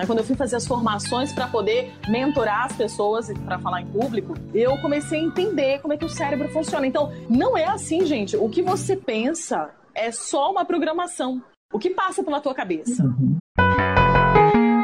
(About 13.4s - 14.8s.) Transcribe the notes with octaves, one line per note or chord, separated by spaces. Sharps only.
F#2 B4
F#2
F1 B4
F1 B4
D#3 G#4
A#3